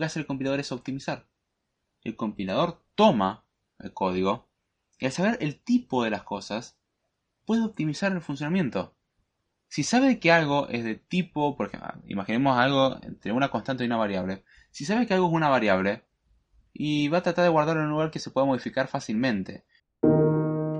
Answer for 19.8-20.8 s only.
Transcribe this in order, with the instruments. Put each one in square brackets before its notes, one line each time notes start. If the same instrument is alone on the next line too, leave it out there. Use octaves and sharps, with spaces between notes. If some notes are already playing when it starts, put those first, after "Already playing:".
[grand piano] D#3 D#4 A#4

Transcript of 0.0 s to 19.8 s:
que hace el compilador es optimizar. El compilador toma el código y al saber el tipo de las cosas, puede optimizar el funcionamiento. Si sabe que algo es de tipo, por ejemplo, imaginemos algo entre una constante y una variable. Si sabe que algo es una variable, y va a tratar de guardarlo en un lugar que se pueda modificar fácilmente.